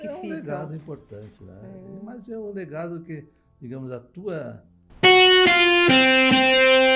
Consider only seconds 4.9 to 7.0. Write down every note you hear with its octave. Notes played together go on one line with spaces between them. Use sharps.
F#4
F4
C4
C4